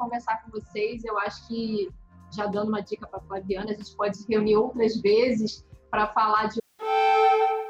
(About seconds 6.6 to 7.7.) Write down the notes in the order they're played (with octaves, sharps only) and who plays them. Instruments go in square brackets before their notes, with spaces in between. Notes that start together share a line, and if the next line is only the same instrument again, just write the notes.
[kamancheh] A4 G5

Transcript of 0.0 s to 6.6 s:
conversar com vocês. Eu acho que, já dando uma dica para Flaviana, a gente pode se reunir outras vezes para falar de